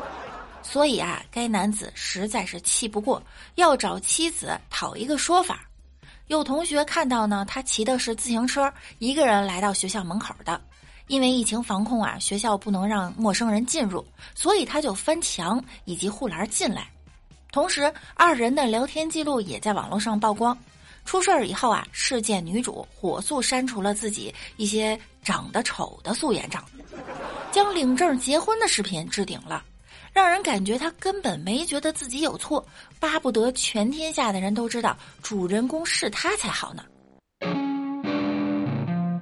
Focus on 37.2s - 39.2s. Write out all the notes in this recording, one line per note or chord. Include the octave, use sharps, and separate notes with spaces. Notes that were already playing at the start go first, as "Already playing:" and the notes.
D3 F3 G4 G#4 C#5
C#4
G#3 D4 F#4 B4 D5
A2 C#3
F3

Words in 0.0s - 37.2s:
所以啊，该男子实在是气不过，要找妻子讨一个说法。有同学看到呢，他骑的是自行车，一个人来到学校门口的。因为疫情防控啊，学校不能让陌生人进入，所以他就翻墙以及护栏进来。同时，二人的聊天记录也在网络上曝光。出事儿以后啊，事件女主火速删除了自己一些长得丑的素颜照，将领证结婚的视频置顶了，让人感觉他根本没觉得自己有错，巴不得全天下的人都知道主人公是他才好呢。